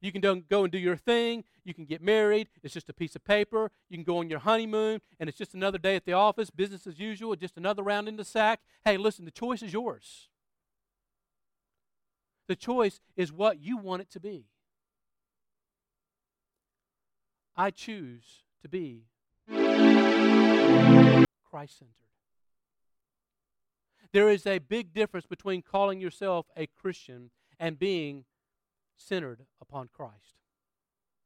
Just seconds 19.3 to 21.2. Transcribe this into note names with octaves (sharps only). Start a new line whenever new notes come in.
A3 C#4 E4 G4
C3 E3 A3 C4 E4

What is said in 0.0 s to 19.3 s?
you can go and do your thing. You can get married. It's just a piece of paper. You can go on your honeymoon, and it's just another day at the office, business as usual, just another round in the sack. Hey, listen, the choice is yours. The choice is what you want it to be. I choose to be